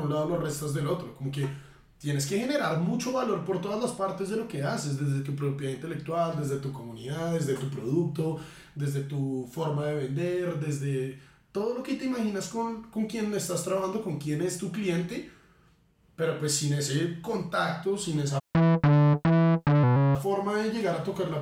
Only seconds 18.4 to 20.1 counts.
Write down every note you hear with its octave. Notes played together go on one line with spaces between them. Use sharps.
E3
D3
E3
D3
B2
C#3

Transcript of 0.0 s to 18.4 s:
un lado lo restas del otro. Como que tienes que generar mucho valor por todas las partes de lo que haces, desde tu propiedad intelectual, desde tu comunidad, desde tu producto, desde tu forma de vender, desde todo lo que te imaginas con, con quién estás trabajando, con quién es tu cliente. Pero pues sin ese contacto, sin esa